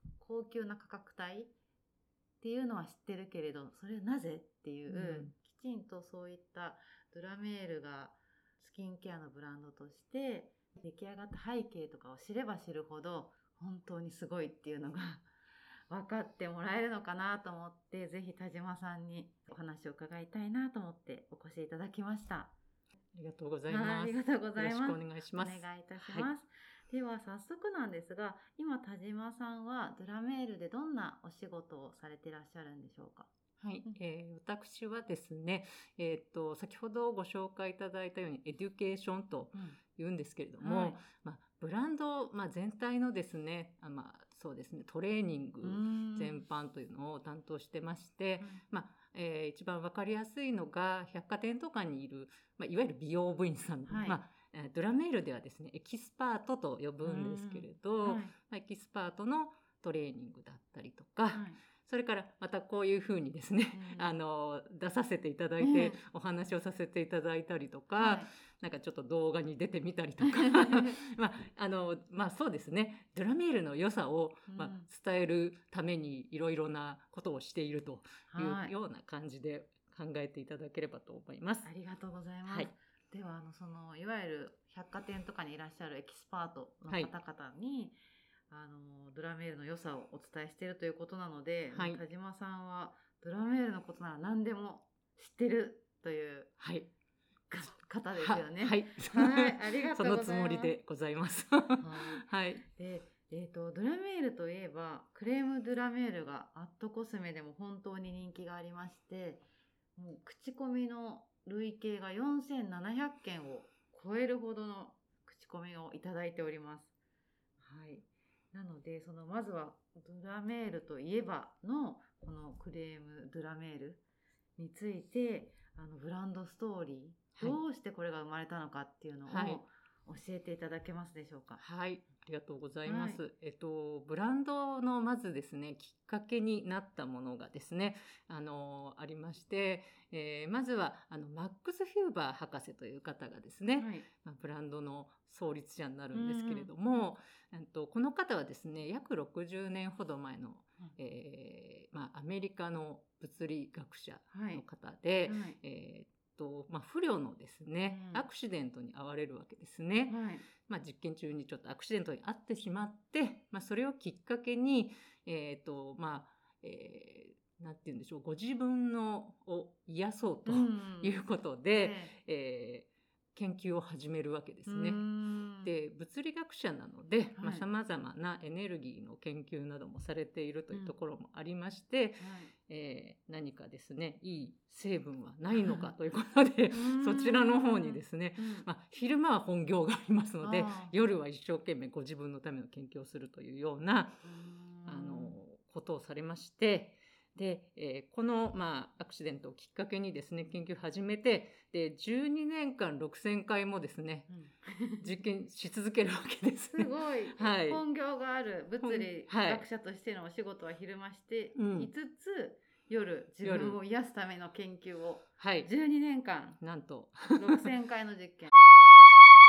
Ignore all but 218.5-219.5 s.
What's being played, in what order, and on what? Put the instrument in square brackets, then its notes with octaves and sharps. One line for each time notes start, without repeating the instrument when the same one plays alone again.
[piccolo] C#6